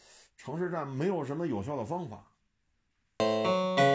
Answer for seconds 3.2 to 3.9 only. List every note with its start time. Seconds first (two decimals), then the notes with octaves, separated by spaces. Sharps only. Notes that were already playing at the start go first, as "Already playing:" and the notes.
Already playing: A2 C5
3.45 F#3
3.77 C#3 B4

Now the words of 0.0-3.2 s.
城市战没有什么有效的方法